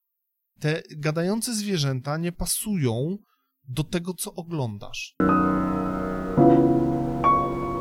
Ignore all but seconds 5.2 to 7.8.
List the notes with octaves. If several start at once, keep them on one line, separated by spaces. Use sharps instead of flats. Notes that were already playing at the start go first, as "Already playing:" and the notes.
Already playing: F#2 D#3 B3 E6 F#6
D#6
C#2 C#3 E3 B3
C#6